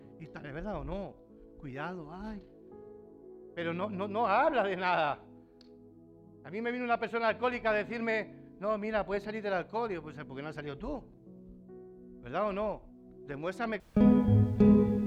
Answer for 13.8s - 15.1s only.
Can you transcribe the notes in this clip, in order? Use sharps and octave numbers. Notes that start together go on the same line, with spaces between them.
G#3 B3
G#2
G#3 B3